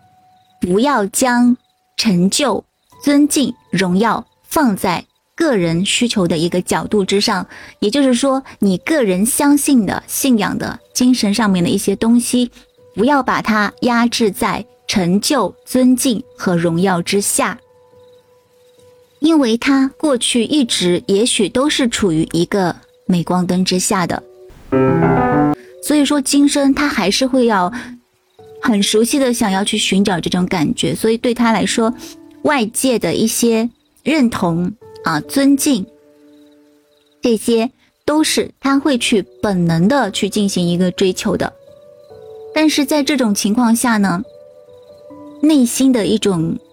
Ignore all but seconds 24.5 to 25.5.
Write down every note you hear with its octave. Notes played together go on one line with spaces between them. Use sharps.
C3
E3
C2
B3
D3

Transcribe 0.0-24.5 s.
不要将成就、尊敬、荣耀放在个人需求的一个角度之上，也就是说，你个人相信的、信仰的精神上面的一些东西，不要把它压制在。成就、尊敬和荣耀之下，因为他过去一直也许都是处于一个镁光灯之下的，